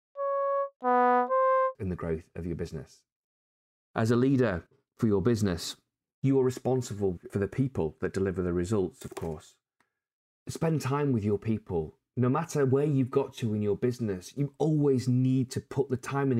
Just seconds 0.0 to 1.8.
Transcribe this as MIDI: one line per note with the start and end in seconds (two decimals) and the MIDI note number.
0.18 0.63 73
0.84 1.25 59
1.30 1.67 72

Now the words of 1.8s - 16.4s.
in the growth of your business. As a leader for your business, you are responsible for the people that deliver the results, of course. Spend time with your people. No matter where you've got to in your business, you always need to put the time and